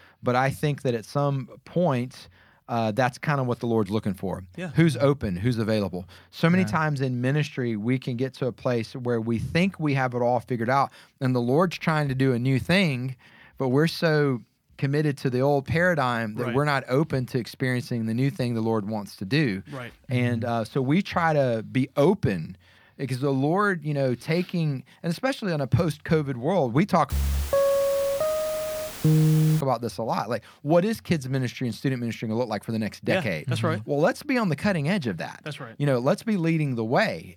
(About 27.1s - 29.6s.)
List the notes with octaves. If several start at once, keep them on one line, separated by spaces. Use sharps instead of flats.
C#2
C#5
D#5
D#3